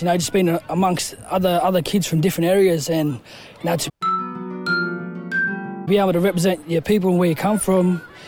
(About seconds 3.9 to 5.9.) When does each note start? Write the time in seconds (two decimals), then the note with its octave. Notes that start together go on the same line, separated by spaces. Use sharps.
4.01 F#3 E6
4.18 B3
4.35 F#3
4.50 D4
4.66 F3 F6
4.82 A3
4.99 F3
5.15 C#4
5.31 C#4 G6
5.47 G3
5.64 D3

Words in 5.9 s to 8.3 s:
be able to represent your people and where you come from.